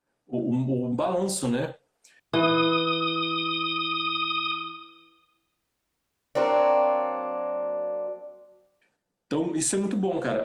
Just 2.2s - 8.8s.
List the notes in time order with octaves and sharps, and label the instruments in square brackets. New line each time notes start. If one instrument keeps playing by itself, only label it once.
[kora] E3 [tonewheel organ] D#6
[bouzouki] F#3 A#3 C4 D4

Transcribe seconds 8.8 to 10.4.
Então, isso é muito bom, cara.